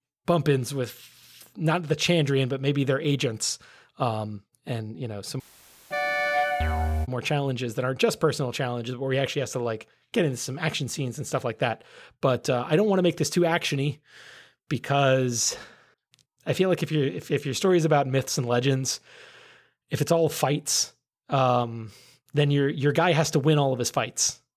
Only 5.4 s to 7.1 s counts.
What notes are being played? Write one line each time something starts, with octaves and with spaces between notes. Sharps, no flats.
D5 F#5
D#2